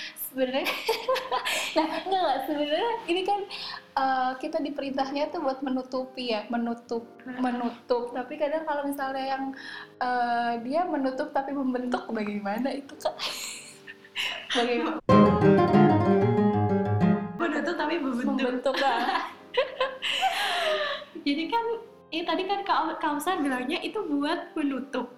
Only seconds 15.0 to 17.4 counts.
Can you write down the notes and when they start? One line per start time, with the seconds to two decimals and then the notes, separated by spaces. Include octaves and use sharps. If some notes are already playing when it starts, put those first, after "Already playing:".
15.09 C3 D#3 G#3 C5
15.25 F2 G#4
15.41 D#3 G3 G4
15.57 F2 F4
15.68 D#4
15.73 D3 G#3 F4
15.89 G#2 D#4
16.00 F4
16.05 G3
16.11 G4
16.21 A#2 G#4
16.37 G#3
16.53 G#2
16.69 G3
16.85 G#2
17.01 F3 G#3